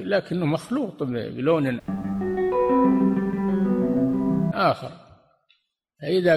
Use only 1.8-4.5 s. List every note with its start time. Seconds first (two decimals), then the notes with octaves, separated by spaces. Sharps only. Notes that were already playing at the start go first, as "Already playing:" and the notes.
1.88 G2
2.04 G2
2.21 F#4
2.37 F#4
2.52 B4
2.69 C4
2.84 G3
3.00 G3
3.16 G3
3.33 G3
3.48 F#3
3.65 B3
3.81 C3
3.97 C3
4.13 G3
4.29 E3